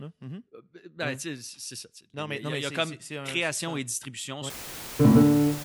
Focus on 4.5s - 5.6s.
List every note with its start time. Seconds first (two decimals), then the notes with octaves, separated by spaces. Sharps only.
4.99 D3
5.04 A2
5.10 A#2
5.15 D3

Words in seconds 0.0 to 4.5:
là. Mhm. Euh, Ben, tu sais, c'est ça. Non, mais, il y non, a, mais il y a c'est- comme un- création et distribution Oui.